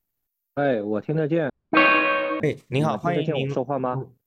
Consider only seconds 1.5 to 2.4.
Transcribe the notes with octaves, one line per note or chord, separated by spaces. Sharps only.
D#4 B4 C#5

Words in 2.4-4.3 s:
哎，您好，欢迎您说话吗？